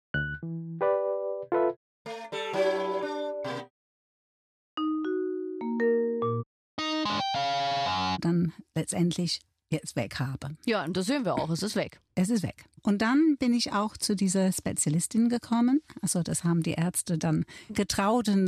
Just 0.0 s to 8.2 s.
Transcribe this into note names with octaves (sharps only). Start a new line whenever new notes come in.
D2 F#6
E3
G4 B4 D5
F4 A4 B4 E5
A3
G3 A4
G2 F#3 E4
D4
B2 A#3
D#4
F#4
A#3
A#4
A#2
D#4
G#3 D4
G5
G#4 F5
F#2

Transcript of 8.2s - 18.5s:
dann letztendlich jetzt weg habe. Ja, und das sehen wir auch. Es ist weg. Es ist weg. Und dann bin ich auch zu dieser Spezialistin gekommen. Also das haben die Ärzte dann getrauten